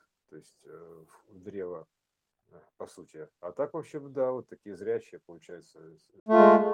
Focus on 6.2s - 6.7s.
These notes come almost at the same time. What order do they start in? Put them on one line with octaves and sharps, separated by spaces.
A3 F4 G#3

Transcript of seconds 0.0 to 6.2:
то есть э, древо, по сути. А так вообще, да, вот такие зрячие, получается,